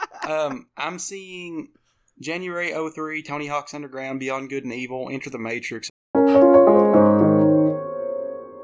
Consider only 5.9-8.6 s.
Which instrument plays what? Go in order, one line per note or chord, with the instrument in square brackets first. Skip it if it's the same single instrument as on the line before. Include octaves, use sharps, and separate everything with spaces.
[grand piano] C#4 [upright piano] A#4
[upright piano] C#5
[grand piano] F4
[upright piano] C#5
[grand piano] G#3
[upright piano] C5
[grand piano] G#2 [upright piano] C5
[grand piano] D#3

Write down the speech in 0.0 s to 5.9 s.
um, I'm seeing January 03, Tony Hawk's Underground, Beyond Good and Evil, Enter the Matrix.